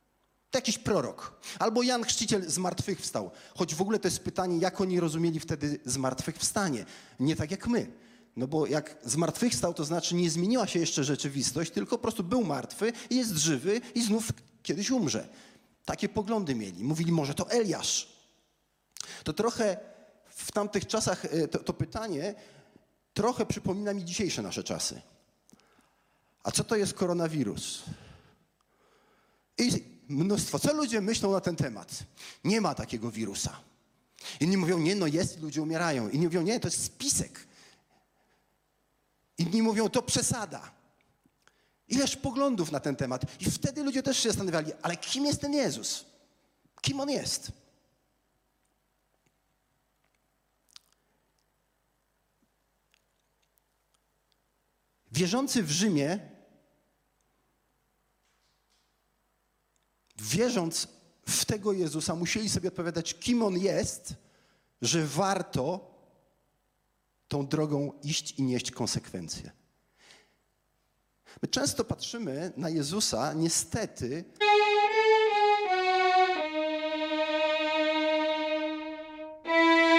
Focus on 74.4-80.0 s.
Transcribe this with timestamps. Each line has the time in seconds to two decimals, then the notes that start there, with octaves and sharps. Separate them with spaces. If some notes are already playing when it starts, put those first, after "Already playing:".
Already playing: G#4
74.93 A4
75.30 G#4
75.68 F#4
76.44 D#4
79.48 E4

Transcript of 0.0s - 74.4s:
To jakiś prorok. Albo Jan Chrzciciel zmartwychwstał. Choć w ogóle to jest pytanie, jak oni rozumieli wtedy zmartwychwstanie. Nie tak jak my. No bo jak zmartwychwstał, to znaczy nie zmieniła się jeszcze rzeczywistość, tylko po prostu był martwy i jest żywy i znów kiedyś umrze. Takie poglądy mieli. Mówili, może to Eliasz. To trochę w tamtych czasach e, to, to pytanie trochę przypomina mi dzisiejsze nasze czasy. A co to jest koronawirus? I mnóstwo. Co ludzie myślą na ten temat? Nie ma takiego wirusa. Inni mówią, nie, no jest, ludzie umierają. Inni mówią, nie, to jest spisek. Inni mówią, to przesada. Ileż poglądów na ten temat. I wtedy ludzie też się zastanawiali, ale kim jest ten Jezus? Kim On jest? Wierzący w Rzymie, wierząc w tego Jezusa, musieli sobie odpowiadać, kim On jest, że warto tą drogą iść i nieść konsekwencje. My często patrzymy na Jezusa niestety